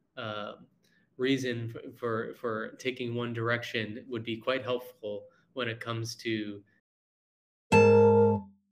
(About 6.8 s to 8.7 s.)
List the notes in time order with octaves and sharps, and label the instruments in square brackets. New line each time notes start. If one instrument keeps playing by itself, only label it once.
[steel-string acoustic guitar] G#2 A5 [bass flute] A#4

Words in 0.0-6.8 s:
uh, reason for, for, for taking one direction would be quite helpful when it comes to